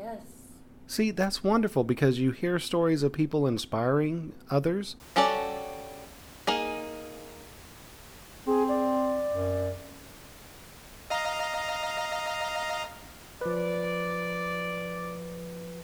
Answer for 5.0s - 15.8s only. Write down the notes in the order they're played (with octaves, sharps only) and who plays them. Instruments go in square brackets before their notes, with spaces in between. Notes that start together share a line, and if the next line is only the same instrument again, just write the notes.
[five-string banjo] G3 C#4 F#4 A4 D5
A#3 D#4 G#4
[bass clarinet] C4 [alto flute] G#4
[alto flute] D5
[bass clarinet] F#2
[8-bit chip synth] D#5 F5 A#5
[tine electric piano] F3 B4 [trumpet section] D5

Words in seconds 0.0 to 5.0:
Yes. See, that's wonderful because you hear stories of people inspiring others,